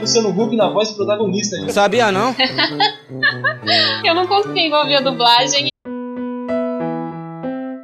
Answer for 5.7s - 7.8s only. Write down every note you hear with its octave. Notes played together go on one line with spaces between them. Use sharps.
B3
B3
B3 E5
E3
E3
C4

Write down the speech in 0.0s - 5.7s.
Luciano Huck na voz do protagonista. gente. Sabia não? Eu não consigo ouvir a dublagem